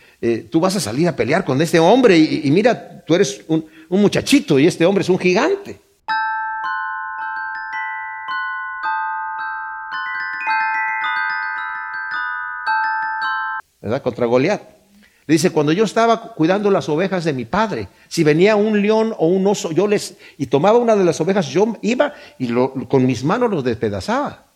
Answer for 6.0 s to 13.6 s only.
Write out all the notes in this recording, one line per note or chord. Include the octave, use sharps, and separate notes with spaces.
A5 E6 G6 A6
C6 F#6
A5 C6 E6 G6
G6
A6
A5 C6 F#6 B6
C6 F#6
A5 D#6 G6
A5 E6 G6
C6 F#6 A6
B6
G6
A6
A6
D#7
A5 E6 G6 C7
A6
B6
C7
B5 D#6 F#6 A6
G6
A6
G6
B5 E6 G6 A6
G6
A6
G6
B5 D#6 F#6 A6
A5 E6 G6
A6
A6
C6 E6 G6